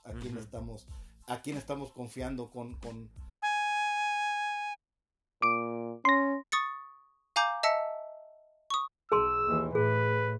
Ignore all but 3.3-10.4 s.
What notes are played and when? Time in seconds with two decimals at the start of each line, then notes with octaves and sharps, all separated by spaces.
3.42 G#5
5.42 A#2 D6 D7
6.05 C#4 C6 A#6
6.52 C#6 D#6 A6 C#7
7.36 F5 G#5 A#5 D6 G6
7.63 D#5 E5 A5 E6 B6 C#7
8.70 C#6 D#6
9.12 B1 G#4 A5 C6 E6
9.47 D#2 E3
9.75 A2 G#4 B4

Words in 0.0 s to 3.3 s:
¿A quién estamos, a quién estamos confiando con, con,